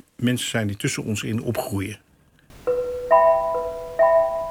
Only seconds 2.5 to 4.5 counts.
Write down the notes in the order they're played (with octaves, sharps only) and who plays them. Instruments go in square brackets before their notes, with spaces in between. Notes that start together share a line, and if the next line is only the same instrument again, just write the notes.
[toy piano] B4
E5 G5 B5
B4
E5 G5 B5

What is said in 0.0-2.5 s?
mensen zijn die tussen ons in opgroeien.